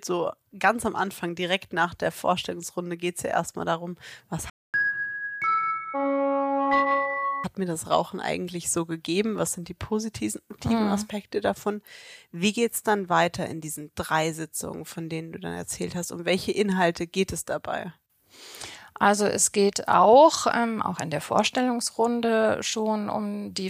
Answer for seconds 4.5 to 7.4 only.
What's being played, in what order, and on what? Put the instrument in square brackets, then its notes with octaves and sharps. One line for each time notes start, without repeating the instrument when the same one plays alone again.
[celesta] G#6
E6 C#7
[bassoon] C#4
[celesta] C#6 B6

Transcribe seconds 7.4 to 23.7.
hat mir das Rauchen eigentlich so gegeben? Was sind die positiven mhm. Aspekte davon? Wie geht's dann weiter in diesen drei Sitzungen, von denen du dann erzählt hast? Um welche Inhalte geht es dabei? Also es geht auch, ähm, auch in der Vorstellungsrunde schon um die